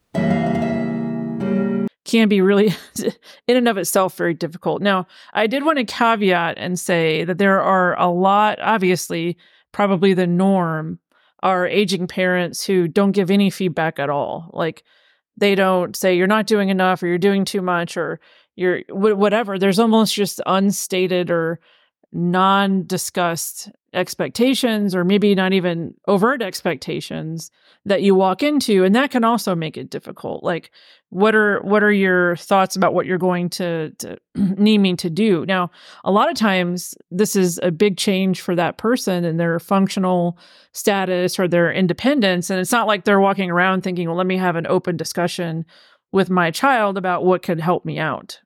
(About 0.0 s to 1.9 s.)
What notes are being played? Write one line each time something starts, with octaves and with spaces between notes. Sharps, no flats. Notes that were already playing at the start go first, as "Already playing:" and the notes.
C#3 E3 G3 A#3 E5
F5
E5
F5
E5
C#3 G3 A#3